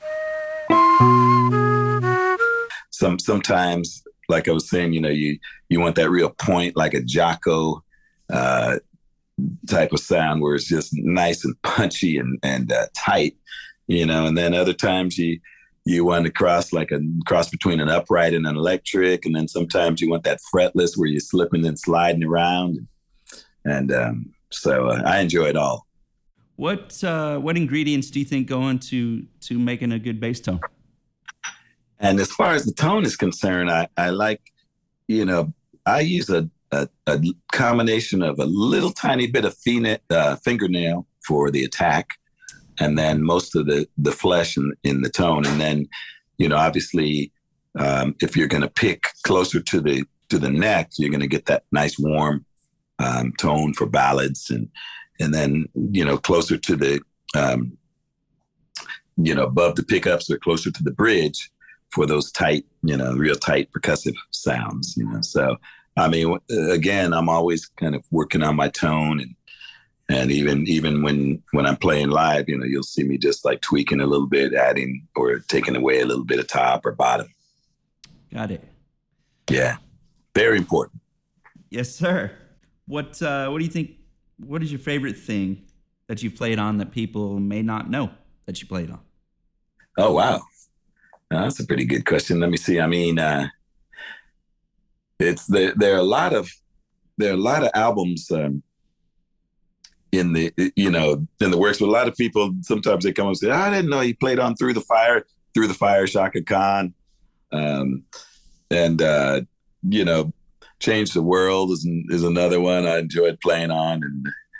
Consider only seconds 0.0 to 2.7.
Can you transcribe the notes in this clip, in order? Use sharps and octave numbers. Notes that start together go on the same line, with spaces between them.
D#5
E4 E5 C6
B2
G#4
F#4
A#4